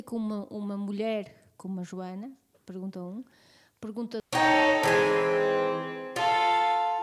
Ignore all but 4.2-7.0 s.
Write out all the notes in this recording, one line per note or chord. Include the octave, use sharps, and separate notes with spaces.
D#4 A4 C#5 G5
E3 G#3 C4 G#5
F4 A4 F5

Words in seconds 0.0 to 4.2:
com uma, uma mulher como a Joana? Pergunta 1. Um. Pergunta